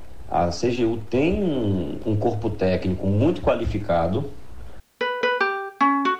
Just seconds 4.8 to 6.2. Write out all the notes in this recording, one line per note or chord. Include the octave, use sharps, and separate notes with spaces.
B4
B4
G4
C#4
F#4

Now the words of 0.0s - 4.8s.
A CGU tem um, um, corpo técnico muito qualificado.